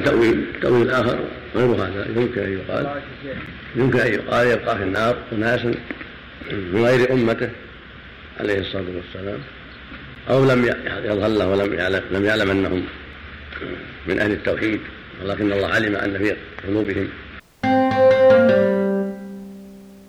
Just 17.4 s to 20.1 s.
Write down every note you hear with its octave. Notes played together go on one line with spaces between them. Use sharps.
C4
C4
C4
A#3
G3